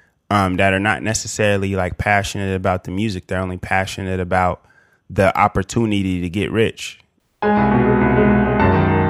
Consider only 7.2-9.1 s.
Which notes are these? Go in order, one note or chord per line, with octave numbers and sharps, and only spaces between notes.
G#3 G#5
C2
B2
G#3
C2
G#3
C2
G#3
F#2 A5
D#3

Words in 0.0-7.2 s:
um, that are not necessarily like passionate about the music. They're only passionate about the opportunity to get rich.